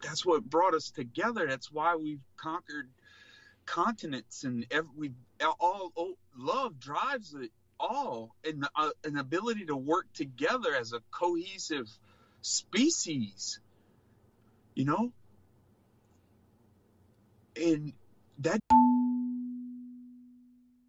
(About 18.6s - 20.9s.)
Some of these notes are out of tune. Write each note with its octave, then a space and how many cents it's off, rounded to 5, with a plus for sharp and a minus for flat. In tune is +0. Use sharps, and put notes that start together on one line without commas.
B3 +0 A5 +0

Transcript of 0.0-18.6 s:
that's what brought us together that's why we've conquered continents and every, we all oh, love drives it all and uh, an ability to work together as a cohesive species you know and that